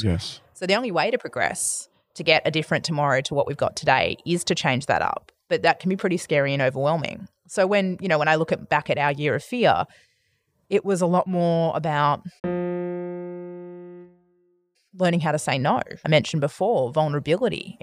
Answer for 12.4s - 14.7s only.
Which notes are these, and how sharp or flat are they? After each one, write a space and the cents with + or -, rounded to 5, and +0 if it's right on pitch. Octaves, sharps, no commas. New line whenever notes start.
F3 +20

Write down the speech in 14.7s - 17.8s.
learning how to say no. I mentioned before vulnerability, mm.